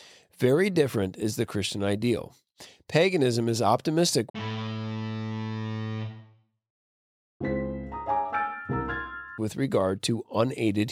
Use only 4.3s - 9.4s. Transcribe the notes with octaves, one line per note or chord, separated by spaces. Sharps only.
A2 A3
C#2 C4 E4 C5 B6
A#5 D#6
C#5 E5 G#5 A#5 D6
G#5 E6 F6 G6 A6 D7
C2 C3 A#4 A#5 E6
C6 F6 G#6 A6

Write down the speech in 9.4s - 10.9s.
with regard to unaided